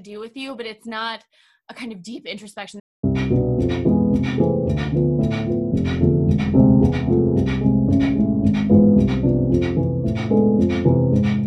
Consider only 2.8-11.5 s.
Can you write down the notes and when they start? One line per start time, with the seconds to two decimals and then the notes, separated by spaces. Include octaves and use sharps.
3.03 C2
3.30 B2 B3 D4
3.58 F2
3.85 E3 G#3 B3
4.11 C3
4.38 E3 A3 C4 G#4
4.66 D2
4.92 D3 F3 B3
5.19 A2
5.46 F3 B3
5.73 F1
6.00 E2 D3 F3 A3
6.26 E1
6.53 D2 C3 G#3 C4
6.81 E2
7.07 C3 F3 A3
7.35 C2
7.61 C3 G#3
7.88 A1
8.15 A2 G#3
8.43 G#1
8.69 G#2 E3 B3 F4
8.96 C2
9.23 C3 F3 B3 D4
9.50 F2
9.77 C3 E3
10.04 A2
10.30 G#3 B3 D4 A4
10.58 F2
10.85 C3 E3
11.12 G#2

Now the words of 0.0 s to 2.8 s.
do with you. But it's not a kind of deep introspection.